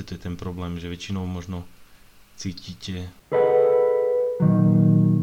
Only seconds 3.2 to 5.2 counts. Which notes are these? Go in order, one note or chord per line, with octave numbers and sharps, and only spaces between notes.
G#4 A4 B4 D#5 E5 F#5
A#2 D#3 F#3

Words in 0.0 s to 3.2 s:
to je ten problém, že väčšinou možno cítite